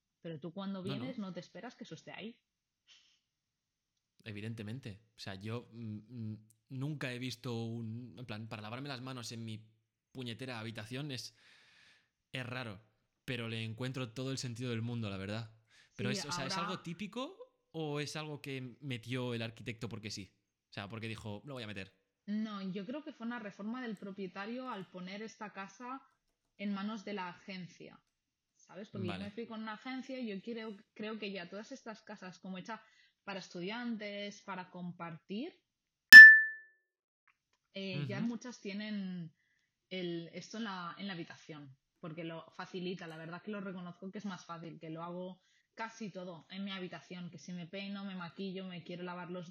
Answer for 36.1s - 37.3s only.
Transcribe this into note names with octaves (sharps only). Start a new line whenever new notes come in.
A6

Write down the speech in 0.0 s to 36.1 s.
pero tú cuando vienes no, te esperas que eso esté ahí. Evidentemente. O sea, yo mm, mm, nunca he visto un. En plan, para lavarme las manos en mi puñetera habitación es, es raro, pero le encuentro todo el sentido del mundo, la verdad. Pero es, ¿es algo típico o es algo que metió el arquitecto porque sí? O sea, porque dijo, lo voy a meter. No, yo creo que fue una reforma del propietario al poner esta casa en manos de la agencia. ¿Sabes? Porque yo me fui con una agencia y yo creo, creo que ya todas estas casas, como hecha para estudiantes, para compartir,